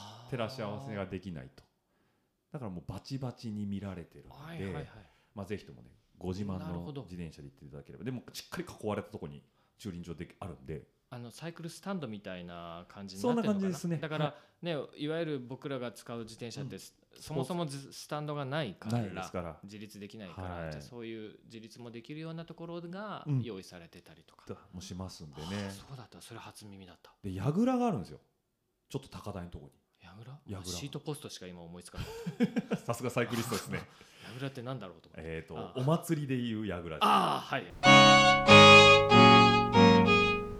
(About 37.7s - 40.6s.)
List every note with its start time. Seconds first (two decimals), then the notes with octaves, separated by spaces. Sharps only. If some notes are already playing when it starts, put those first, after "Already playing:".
37.83 C#3 G#3 D#4 C#5 F#5
38.47 G#2 D#3 G#3 G#4 C#5
39.11 A#2 F#3 C#4 G#4
39.73 G#2 F#3 A#3 C#4 A#4
40.06 G#4